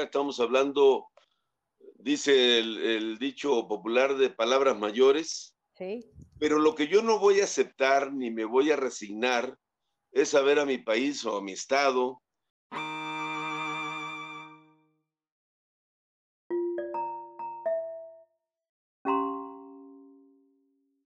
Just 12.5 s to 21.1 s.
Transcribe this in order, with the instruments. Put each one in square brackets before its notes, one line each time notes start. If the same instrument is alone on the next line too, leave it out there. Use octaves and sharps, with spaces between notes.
[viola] D#3 D6
[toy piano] F4
D5
A#5
A#5
E5
C#4 G4 F5 A#5 C6